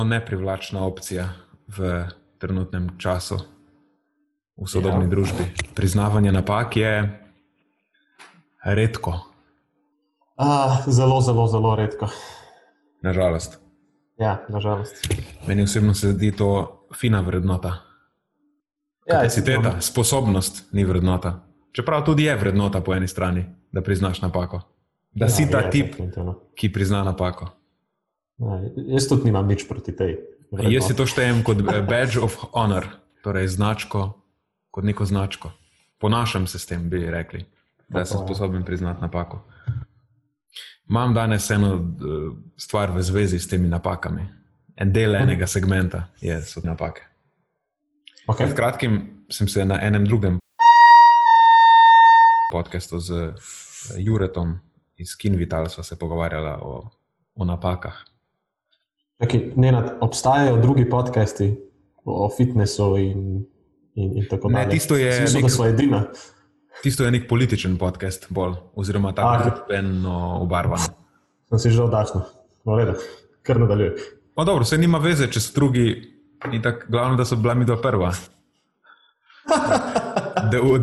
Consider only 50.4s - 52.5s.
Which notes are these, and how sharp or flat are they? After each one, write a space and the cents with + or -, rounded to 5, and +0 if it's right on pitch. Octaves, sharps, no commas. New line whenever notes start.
A#5 +25
A#5 -40